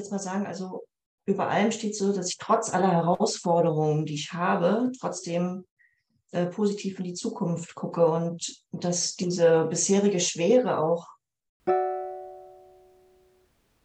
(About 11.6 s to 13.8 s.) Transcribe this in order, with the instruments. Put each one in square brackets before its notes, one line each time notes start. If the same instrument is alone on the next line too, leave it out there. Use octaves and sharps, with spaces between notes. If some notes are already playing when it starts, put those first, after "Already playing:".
[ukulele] F#4 D5 E5